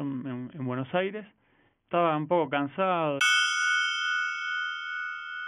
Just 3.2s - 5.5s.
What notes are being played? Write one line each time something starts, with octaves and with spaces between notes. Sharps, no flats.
D#6 F6 F#6 C#7 E7 G7